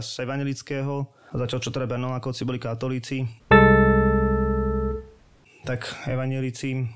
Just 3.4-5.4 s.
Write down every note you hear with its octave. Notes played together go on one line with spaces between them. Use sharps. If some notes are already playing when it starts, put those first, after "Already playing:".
C2 G#3 A4 E6 A6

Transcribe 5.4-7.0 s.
tak evanílici